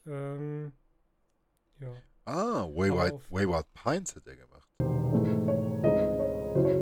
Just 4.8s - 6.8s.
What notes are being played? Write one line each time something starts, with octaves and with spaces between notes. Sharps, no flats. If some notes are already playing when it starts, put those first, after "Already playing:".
Already playing: E1 E2 C3 D#3 C5
G#2 E3 A3
C#5
C#2 C#3 G#3 C4 D#4 D#5
C#5
F#2 C#3 F#3 C#4 E4 C5
C#5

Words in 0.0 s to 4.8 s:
Ähm, ja. Ah, Wayward, Wayward Pines hat er gemacht.